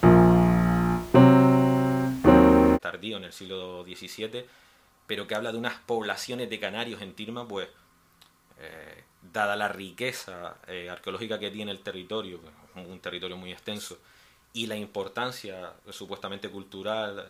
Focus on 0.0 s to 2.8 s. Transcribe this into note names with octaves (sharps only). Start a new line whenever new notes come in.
A#1 A#2 F3
C3 F#3 C4
D#2 D#3 F#3 C4